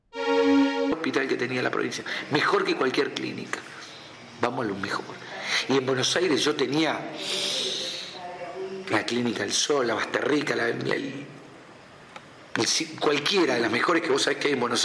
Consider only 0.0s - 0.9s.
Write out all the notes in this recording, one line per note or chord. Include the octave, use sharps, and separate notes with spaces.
C#4 A#4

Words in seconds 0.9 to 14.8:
hospital que tenía la provincia, mejor que cualquier clínica. Vamos a lo mejor. Y en Buenos Aires yo tenía la clínica El Sol, la Basterrica, la, la, cualquiera de las mejores que vos sabés que hay en Buenos